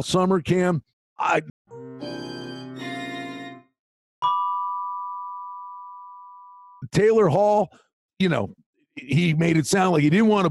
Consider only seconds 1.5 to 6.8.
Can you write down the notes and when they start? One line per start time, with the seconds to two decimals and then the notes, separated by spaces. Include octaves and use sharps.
1.71 C3 A#4
2.00 A#1 E3 D4 F#4 G#5 G6
2.76 F#1 F4 A#6
4.22 B5 D6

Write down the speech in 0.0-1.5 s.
summer, Cam. I,